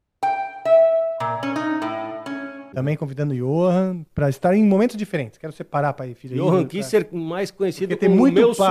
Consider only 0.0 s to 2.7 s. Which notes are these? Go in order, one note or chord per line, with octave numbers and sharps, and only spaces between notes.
G5
E5
A#2
C#4
D#4
A2
C#4